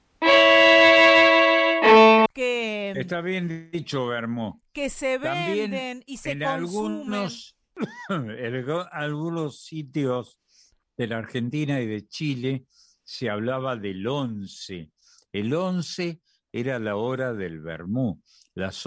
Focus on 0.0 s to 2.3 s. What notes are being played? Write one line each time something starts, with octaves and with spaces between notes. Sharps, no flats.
E4 C#5
A3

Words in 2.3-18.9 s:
que, Está bien dicho, Bermú. que se También venden y se en consumen. algunos, en algunos sitios de la Argentina y de Chile se hablaba del once. El once era la hora del vermú, las